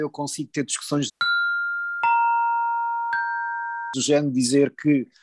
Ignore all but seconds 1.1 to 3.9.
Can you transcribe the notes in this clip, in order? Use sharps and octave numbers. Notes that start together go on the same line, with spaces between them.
F6
A#5
G6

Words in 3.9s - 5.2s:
do género, dizer que